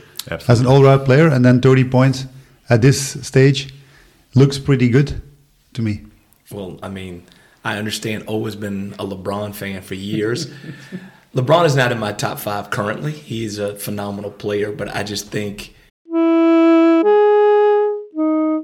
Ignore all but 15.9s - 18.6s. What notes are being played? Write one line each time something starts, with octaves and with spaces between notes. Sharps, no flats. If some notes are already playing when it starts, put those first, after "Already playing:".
E4
G#4
D#4